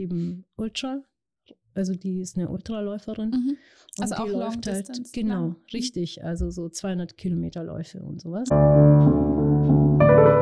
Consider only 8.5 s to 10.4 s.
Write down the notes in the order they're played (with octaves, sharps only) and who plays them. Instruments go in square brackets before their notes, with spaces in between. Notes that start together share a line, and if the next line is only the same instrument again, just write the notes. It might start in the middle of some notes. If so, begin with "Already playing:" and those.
Already playing: [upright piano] D2 D5
D3
D2
D3
D2
A1 D5
B4
A4
B4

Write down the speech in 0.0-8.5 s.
eben Ultra also die ist eine Ultraläuferin. Mhm. Also und die auch läuft halt, Distance, genau, lang. richtig, also so 200 Kilometer Läufe und sowas.